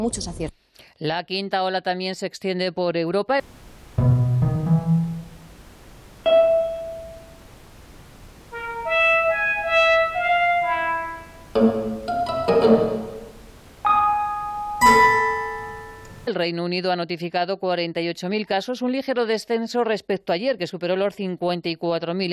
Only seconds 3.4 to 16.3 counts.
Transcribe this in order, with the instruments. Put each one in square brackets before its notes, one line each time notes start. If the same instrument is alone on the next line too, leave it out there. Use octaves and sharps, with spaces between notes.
[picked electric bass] B2
D#3
E3
[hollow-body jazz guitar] E5
[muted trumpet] A#4
E5
G#5
E5
F5
E4
[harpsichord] A2
F5
E5 B5
F#2 A#4 D#5 G#5
F#2 A2 D3 D#3
[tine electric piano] G#5 D#6
[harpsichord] A4 B5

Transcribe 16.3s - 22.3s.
El Reino Unido ha notificado 48.000 casos, un ligero descenso respecto a ayer, que superó los 54.000.